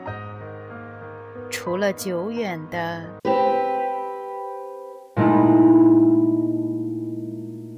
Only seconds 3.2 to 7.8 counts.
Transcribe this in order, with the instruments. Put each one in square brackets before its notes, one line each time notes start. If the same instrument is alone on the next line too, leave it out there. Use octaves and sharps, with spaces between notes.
[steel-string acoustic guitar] C4 G4 B4
[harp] A#2 G#3 A3 D#4 E4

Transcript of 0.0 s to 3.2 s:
除了久远的